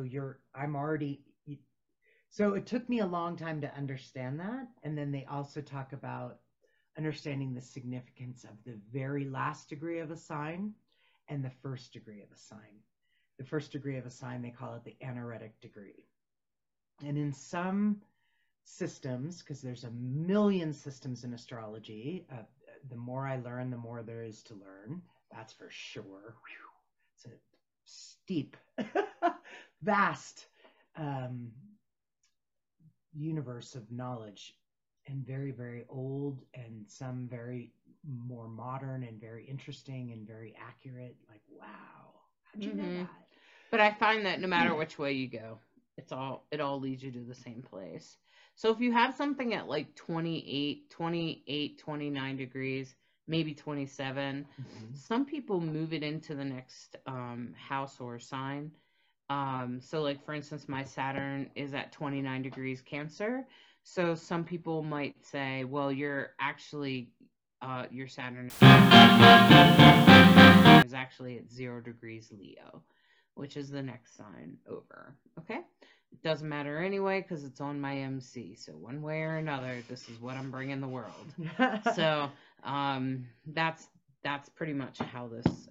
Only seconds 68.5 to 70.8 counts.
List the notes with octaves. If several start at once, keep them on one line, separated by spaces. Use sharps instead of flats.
C2 C3 F3 G#3
A#2 G3 A#3 F4
A#2 G3 A#3 F4
D#2 D3 F3
D#2 D3 F3
G2 F3 C4 G4
G2 F3 C4 G4
D#3 G3 A#3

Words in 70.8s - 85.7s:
is actually at zero degrees Leo, which is the next sign over. Okay, it doesn't matter anyway because it's on my MC. So one way or another, this is what I'm bringing the world so um that's that's pretty much how this